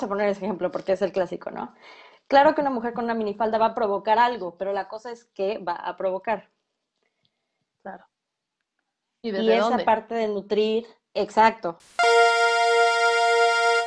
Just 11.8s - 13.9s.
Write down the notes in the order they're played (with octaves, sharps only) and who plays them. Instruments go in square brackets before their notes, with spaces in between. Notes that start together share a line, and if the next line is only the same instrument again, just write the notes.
[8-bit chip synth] A#4 F5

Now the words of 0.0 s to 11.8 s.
a poner ese ejemplo porque es el clásico, ¿no? Claro que una mujer con una minifalda va a provocar algo, pero la cosa es que va a provocar. Claro. ¿Y, esa parte de nutrir, exacto,